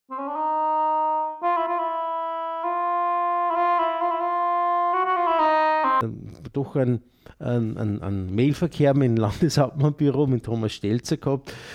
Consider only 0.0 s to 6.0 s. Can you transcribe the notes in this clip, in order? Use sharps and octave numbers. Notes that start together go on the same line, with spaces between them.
C4
C#4
D4
D#4
F4
E4
F4
E4
F4
E4
F4
E4
F4
E4
F4
F#4
F#4
F4
E4
D#4
C4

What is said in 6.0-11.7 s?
doch einen ein, ein, Mailverkehr mit dem Landeshauptmannbüro, mit Thomas Stelzer gehabt,